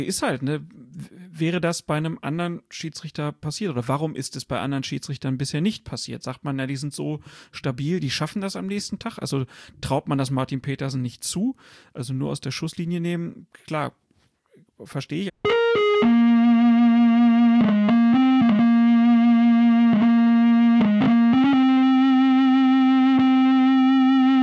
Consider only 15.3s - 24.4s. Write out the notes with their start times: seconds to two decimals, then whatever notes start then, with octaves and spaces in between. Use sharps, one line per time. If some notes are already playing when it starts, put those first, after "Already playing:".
15.45 G#4
15.49 A#4
15.75 G#4
16.02 A#3
17.61 G#3
17.88 A#3
18.14 C4
18.42 A#3
18.49 G#3
18.59 A#3
19.93 G#3
20.00 A#3
20.80 G#3
21.01 C4
21.07 A#3
21.34 C4
21.44 C#4
21.53 C4
23.19 C4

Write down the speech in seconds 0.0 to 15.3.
ist halt, ne, wäre das bei einem anderen Schiedsrichter passiert oder warum ist es bei anderen Schiedsrichtern bisher nicht passiert? Sagt man, ja, die sind so stabil, die schaffen das am nächsten Tag? Also traut man das Martin Petersen nicht zu? Also nur aus der Schusslinie nehmen? Klar, verstehe ich,